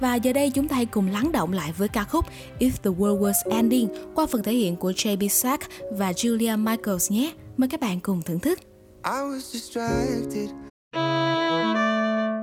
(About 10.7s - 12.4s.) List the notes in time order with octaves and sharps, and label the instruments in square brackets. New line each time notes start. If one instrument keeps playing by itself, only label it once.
[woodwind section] C#3 [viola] E4
[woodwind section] D3
E3
A3
[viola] D5